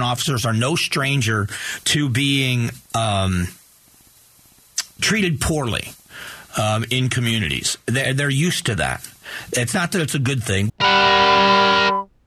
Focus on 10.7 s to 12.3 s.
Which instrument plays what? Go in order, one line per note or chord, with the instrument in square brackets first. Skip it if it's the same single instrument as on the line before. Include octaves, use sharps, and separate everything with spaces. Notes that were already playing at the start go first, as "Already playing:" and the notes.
[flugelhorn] G3 [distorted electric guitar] A#4 F#5 [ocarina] B5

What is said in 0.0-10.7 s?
officers are no stranger to being um, treated poorly um, in communities. They're, they're used to that. It's not that it's a good thing,